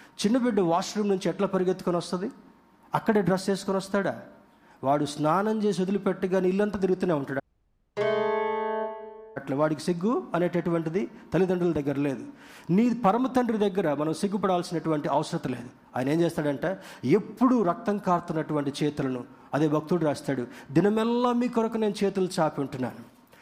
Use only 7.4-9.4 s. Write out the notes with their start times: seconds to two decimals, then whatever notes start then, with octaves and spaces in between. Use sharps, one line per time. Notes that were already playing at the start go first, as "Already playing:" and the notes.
7.97 G#3 A3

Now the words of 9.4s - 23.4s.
అట్లా వాడికి సిగ్గు అనేటటువంటిది తల్లిదండ్రుల దగ్గర లేదు. నీ పరమ తండ్రి దగ్గర మనం సిగ్గుపడాల్సినటువంటి అవసరం లేదు. ఆయన ఏం చేస్తాడంటే ఎప్పుడు రక్తం కారుతున్నటువంటి చేతులను అదే భక్తుడు రాస్తాడు దినమెల్లా మీ కొరకు నేను చేతులు చాపి ఉంటున్నాను.